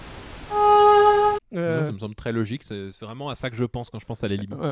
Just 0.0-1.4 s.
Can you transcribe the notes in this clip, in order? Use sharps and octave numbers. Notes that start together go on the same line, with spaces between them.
G#4